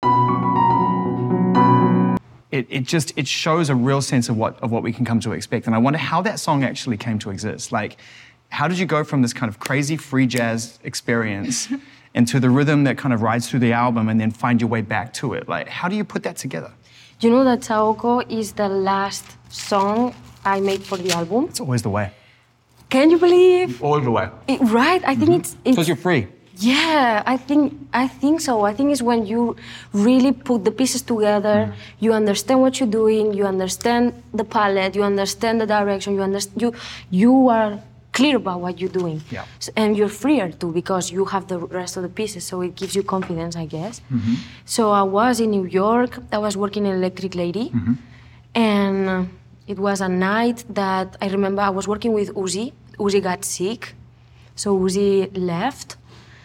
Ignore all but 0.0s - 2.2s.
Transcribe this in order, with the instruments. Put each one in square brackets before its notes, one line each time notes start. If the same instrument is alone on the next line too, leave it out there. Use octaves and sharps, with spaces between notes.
[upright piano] B2 B5
F#3 C#6
B5
B2 A#5
B5
F#3
B2
F#3
B2 B5
F#3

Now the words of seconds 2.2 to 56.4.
It, it just it shows a real sense of what of what we can come to expect. And I wonder how that song actually came to exist. Like, how did you go from this kind of crazy free jazz experience into the rhythm that kind of rides through the album and then find your way back to it? Like, how do you put that together? You know that Saoko is the last song I made for the album? It's always the way. Can you believe? All the way. It, right? I think mm-hmm. it's. it's Because you're free. Yeah, I think I think so. I think it's when you really put the pieces together, you understand what you're doing, you understand the palette, you understand the direction, you understand you you are clear about what you're doing. Yeah. S- And you're freer too because you have the rest of the pieces, so it gives you confidence, I guess. Mhm. So I was in New York. I was working in Electric Lady, and uh, it was a night that I remember I was working with Uzi. Uzi got sick, so Uzi left